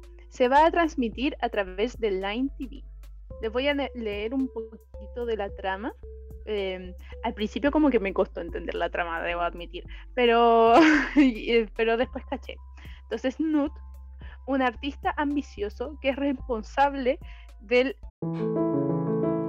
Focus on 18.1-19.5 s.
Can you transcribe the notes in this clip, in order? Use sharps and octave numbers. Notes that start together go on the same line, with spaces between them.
E3
A3
E4
C#3
E3
A3
E4